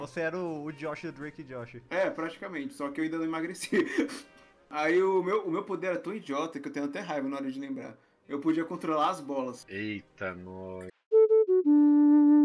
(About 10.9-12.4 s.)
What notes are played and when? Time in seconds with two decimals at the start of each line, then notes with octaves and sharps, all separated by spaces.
11.12 A4
11.29 A4
11.48 F#4
11.65 D4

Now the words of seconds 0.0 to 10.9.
Você era o, o Josh do Drake Josh. É, praticamente, só que eu ainda não emagreci. Aí o meu, o meu poder era tão idiota que eu tenho até raiva na hora de lembrar. Eu podia controlar as bolas. Eita, nós.